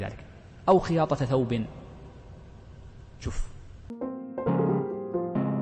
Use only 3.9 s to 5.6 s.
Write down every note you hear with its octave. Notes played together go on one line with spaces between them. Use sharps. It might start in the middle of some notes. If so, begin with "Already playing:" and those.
Already playing: A#3 A#4
C4 C5
C5
C#3 F3 G#3 A#3 C#4 A#4
G#4
G3 G4
G3 G4
F3 F4
C#3 G#3 C4